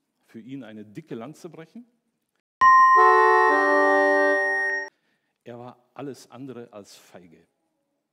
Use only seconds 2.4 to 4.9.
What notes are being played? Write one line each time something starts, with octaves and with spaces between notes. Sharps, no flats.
C6 A#6
F#4 A4
D4 G4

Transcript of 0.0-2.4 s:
für ihn eine dicke Lanze brechen.